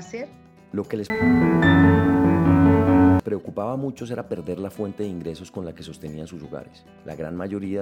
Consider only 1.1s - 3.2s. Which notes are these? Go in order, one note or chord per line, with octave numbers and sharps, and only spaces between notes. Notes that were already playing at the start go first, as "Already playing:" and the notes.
Already playing: A3 B6
E2
E3
F#2 A6
A3
F#2
E3
F#2
A3
F#2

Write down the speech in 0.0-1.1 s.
hacer? Lo que les